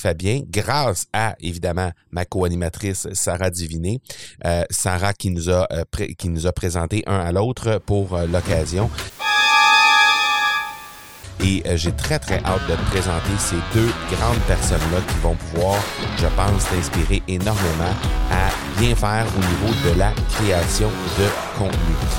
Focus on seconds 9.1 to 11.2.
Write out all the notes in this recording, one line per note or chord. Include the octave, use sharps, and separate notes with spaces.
G#5 A5 D6 D#6 G#6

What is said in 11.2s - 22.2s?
Et j'ai très très hâte de présenter ces deux grandes personnes là qui vont pouvoir, je pense, énormément à bien faire au niveau de la création de contenu.